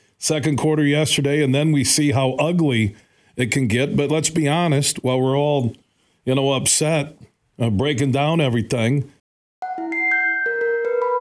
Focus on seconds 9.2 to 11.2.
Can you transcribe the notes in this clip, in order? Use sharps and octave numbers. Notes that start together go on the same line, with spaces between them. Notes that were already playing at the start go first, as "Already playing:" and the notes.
F#5
E4
C7
G6
A#4
A#4
B4
B5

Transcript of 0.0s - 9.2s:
second quarter yesterday, and then we see how ugly it can get. But let's be honest, while we're all, you know, upset, uh, breaking down everything,